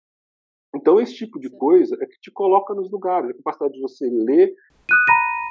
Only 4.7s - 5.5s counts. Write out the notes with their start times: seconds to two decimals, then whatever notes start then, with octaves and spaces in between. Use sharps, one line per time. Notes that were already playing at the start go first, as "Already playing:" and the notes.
4.89 D#6 F#6 D#7
5.07 A#5 B5 A#6 D#7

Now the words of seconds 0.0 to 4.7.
Então, esse tipo de coisa é que te coloca nos lugares. A capacidade de você ler,